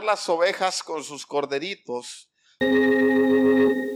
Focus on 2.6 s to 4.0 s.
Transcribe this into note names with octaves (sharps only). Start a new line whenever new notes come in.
C4 G#4 A#6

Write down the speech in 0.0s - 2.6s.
las ovejas con sus corderitos